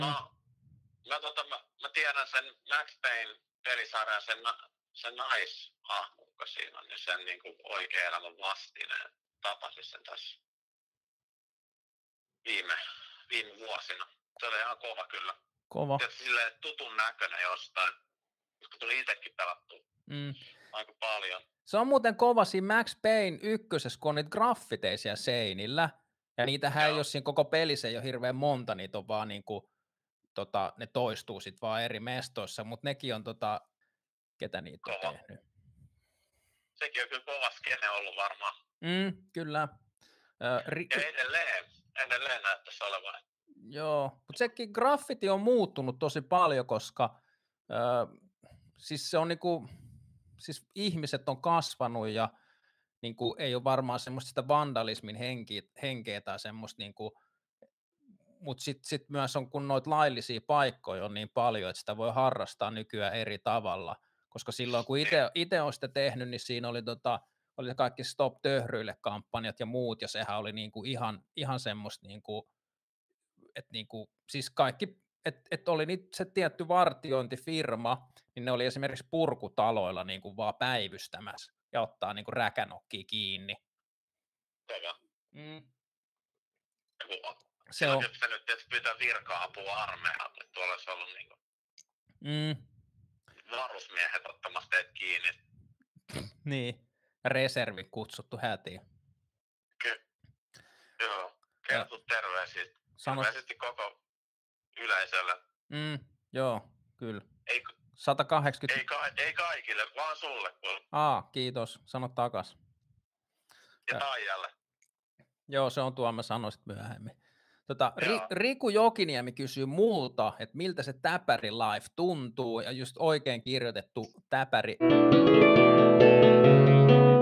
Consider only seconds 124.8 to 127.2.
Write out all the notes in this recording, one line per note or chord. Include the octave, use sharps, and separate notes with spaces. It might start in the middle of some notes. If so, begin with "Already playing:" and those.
Already playing: B2 E4 F#4
A3 D4
E3 C#4
G#4
A3
D5
B2 D5
A3
B2 A4
A3
C#3
C#3
B3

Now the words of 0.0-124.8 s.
No, mä, tota, mä, mä, tiedän sen Max Payne pelisarjan, sen, sen naishahmo, joka siinä on, niin sen niin kuin oikean elämän vastineen. Tapasin sen tässä viime, viime vuosina. Se oli ihan kova kyllä. Kova. Tietysti silleen tutun näköinen jostain, koska tuli itsekin pelattu Mm. aika paljon. Se on muuten kova siinä Max Payne ykkösessä, kun on niitä graffiteisia seinillä, ja niitähän ei Joo. ole siinä koko pelissä ei ole hirveän monta, niitä on vaan niin kuin, tota, ne toistuu sitten vaan eri mestoissa, mutta nekin on tota, ketä niitä on Kova. tehnyt. Sekin on kyllä kova skene ollut varmaan. Mm, kyllä. Ö, ri, Ja edelleen, edelleen näyttäisi olevan. Joo, mutta sekin graffiti on muuttunut tosi paljon, koska ö, siis se on niinku, siis ihmiset on kasvanut ja niinku, ei ole varmaan semmoista sitä vandalismin henki, henkeä tai semmoista, niinku, mutta sitten sit myös on, kun noita laillisia paikkoja on niin paljon, että sitä voi harrastaa nykyään eri tavalla, koska silloin kun itse on sitä tehnyt, niin siinä oli, tota, oli se kaikki Stop Töhryille kampanjat ja muut, ja sehän oli niinku ihan, ihan semmoista niinku, että niinku, siis kaikki, että et oli niitä, se tietty vartiointifirma, niin ne oli esimerkiksi purkutaloilla niinku vaan päivystämässä ja ottaa niinku räkänokkia kiinni. Kova. Mm. Se on, Se nyt tietysti pyytää virka-apua armeijalta, että tuolla olisi ollut niin mm, varusmiehet ottamassa teet kiinni. niin, reservi kutsuttu hätiin. Ky- joo, kertoo terveisiä. Sano, Terveisesti koko yleisölle. mm, joo, kyllä. Ei, 180, ei, ka- ei kaikille, vaan sulle kun- aa, kiitos, sano takas. ja Ja. Taijalle. Joo, se on tuo, mä sanoin sit myöhemmin. Tota, Ri. Riku Jokiniemi kysyy multa, että miltä se täpäri live tuntuu, ja just oikein kirjoitettu täpäri